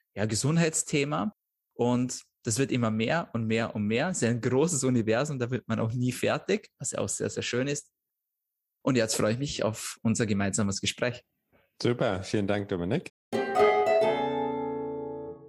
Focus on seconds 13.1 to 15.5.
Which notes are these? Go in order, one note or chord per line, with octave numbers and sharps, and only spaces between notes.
C4 G4
G#4 D#5 E5 F#5
E5
E2 C#3 A4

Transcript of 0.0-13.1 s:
ja, Gesundheitsthema. Und das wird immer mehr und mehr und mehr. Es ist ein großes Universum, da wird man auch nie fertig, was ja auch sehr, sehr schön ist. Und jetzt freue ich mich auf unser gemeinsames Gespräch. Super, vielen Dank, Dominik.